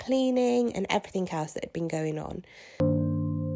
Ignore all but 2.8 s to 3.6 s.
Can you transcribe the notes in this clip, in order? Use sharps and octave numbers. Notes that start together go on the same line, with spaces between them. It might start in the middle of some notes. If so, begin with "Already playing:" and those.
Already playing: G2 D#3 A#3 D4 C5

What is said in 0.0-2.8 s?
cleaning and everything else that had been going on.